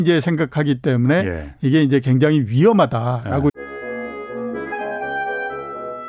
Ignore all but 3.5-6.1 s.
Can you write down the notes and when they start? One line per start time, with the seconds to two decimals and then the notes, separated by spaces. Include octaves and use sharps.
3.56 C#2 G#4
3.80 B2 A#3
4.05 C#2
4.28 B2 A#3
4.52 C#2 E4
4.65 G#4
4.72 G#5
4.77 C#3 G#3 B3 G5
4.90 G5
5.00 C#2 G5
5.25 C#3 G#3 B3 G5
5.49 C#2 E5
5.73 B2 G#3 B3